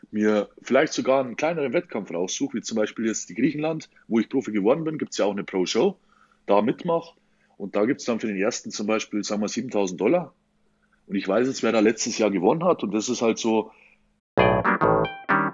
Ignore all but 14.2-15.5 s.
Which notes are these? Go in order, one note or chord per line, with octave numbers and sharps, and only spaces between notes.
B1 A2 G#4 D5 G5
F#3 G3 A#3 B3 D4
A1 A2 D#3
G5
D#3 G3 C#4 D4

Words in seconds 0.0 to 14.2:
mir vielleicht sogar einen kleineren Wettkampf raussuche, wie zum Beispiel jetzt die Griechenland, wo ich Profi geworden bin, gibt es ja auch eine Pro-Show, da mitmache und da gibt es dann für den ersten zum Beispiel, sagen wir, 7000 Dollar. Und ich weiß jetzt, wer da letztes Jahr gewonnen hat und das ist halt so,